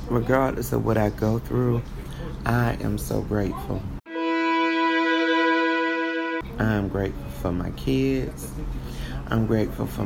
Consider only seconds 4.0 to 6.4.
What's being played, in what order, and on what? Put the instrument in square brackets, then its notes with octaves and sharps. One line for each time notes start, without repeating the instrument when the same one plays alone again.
[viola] E4 B4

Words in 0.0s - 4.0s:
regardless of what I go through, I am so grateful.